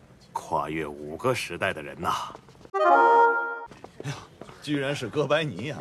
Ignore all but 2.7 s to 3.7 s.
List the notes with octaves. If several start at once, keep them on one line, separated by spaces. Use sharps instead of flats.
G4
D#5
F4
C#4
A#4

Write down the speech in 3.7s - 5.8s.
哎呀居然是哥白尼啊！